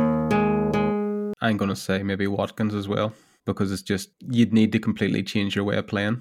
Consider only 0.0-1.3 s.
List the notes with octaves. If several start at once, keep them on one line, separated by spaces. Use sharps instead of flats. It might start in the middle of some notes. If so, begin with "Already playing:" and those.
Already playing: D#2
G#3
G#3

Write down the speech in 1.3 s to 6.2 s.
I'm going to say maybe Watkins as well because it's just you'd need to completely change your way of playing.